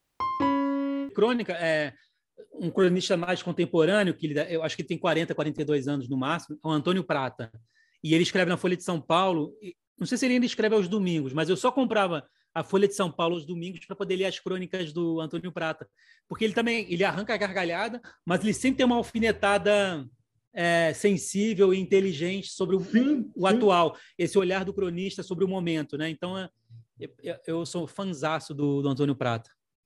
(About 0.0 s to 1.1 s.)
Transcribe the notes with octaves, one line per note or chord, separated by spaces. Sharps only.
C6
C#4 B5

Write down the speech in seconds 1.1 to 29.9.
crônica, é, um cronista mais contemporâneo, que ele, eu acho que tem 40, 42 anos no máximo, é o Antônio Prata. E ele escreve na Folha de São Paulo, não sei se ele ainda escreve aos domingos, mas eu só comprava a Folha de São Paulo aos domingos para poder ler as crônicas do Antônio Prata. Porque ele também ele arranca a gargalhada, mas ele sempre tem uma alfinetada é, sensível e inteligente sobre o, sim, o sim. atual, esse olhar do cronista sobre o momento. Né? Então, é, eu, eu sou fanzaço do, do Antônio Prata.